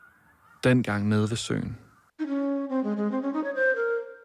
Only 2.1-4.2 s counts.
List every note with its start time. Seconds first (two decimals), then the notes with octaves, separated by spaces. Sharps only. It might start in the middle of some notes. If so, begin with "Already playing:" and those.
2.19 D#4
2.27 C#4
2.69 C4
2.84 G#3
2.97 G#3
3.12 C4
3.22 C#4
3.34 D#4
3.44 C#5
3.55 C5
3.76 A#4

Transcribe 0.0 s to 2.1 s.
Dengang nede ved søen,